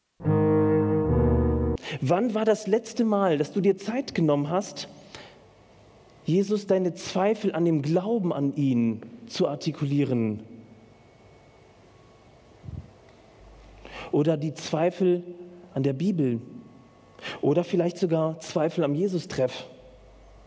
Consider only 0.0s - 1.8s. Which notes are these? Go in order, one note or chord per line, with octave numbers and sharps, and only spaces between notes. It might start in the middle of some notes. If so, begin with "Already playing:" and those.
G#2 D#3
D#2 B2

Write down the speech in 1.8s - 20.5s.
Wann war das letzte Mal, dass du dir Zeit genommen hast, Jesus deine Zweifel an dem Glauben an ihn zu artikulieren? Oder die Zweifel an der Bibel? Oder vielleicht sogar Zweifel am Jesus-Treff?